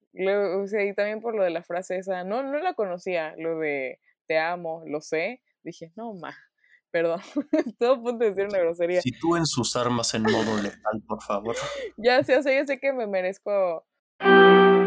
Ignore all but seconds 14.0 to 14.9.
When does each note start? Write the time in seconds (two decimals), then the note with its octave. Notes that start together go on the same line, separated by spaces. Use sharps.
14.21 F#3 B3 E4 G4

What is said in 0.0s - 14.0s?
Luego, o sea, y también por lo de la frase esa, no, no la conocía, lo de te amo, lo sé. Dije, no, ma. Perdón, a punto de decir una grosería. Sitúen sus armas en modo letal, por favor. Ya sé, o sea, yo sé que me merezco